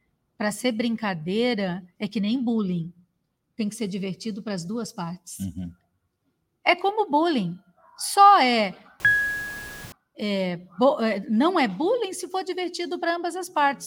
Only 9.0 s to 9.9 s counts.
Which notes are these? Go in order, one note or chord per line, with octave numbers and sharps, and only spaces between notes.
G#6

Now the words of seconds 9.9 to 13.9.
é, é, não é bullying se for divertido para ambas as partes.